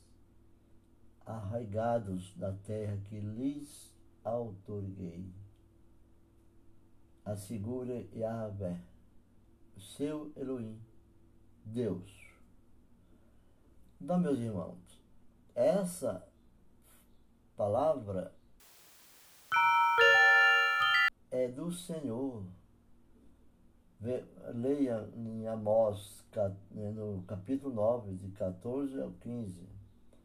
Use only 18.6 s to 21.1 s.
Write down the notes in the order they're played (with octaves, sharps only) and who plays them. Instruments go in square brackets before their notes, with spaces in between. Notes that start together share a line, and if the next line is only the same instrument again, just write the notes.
[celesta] A#5 F#6 [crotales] E6 D7
[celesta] A#4 C#5 [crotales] F6 A6 F7
[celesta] G5
D#6 G7
[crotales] B6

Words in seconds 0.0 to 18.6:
arraigados da terra que lhes autorguei. Assegura Yahvé, seu Elohim, Deus. Então, meus irmãos, essa palavra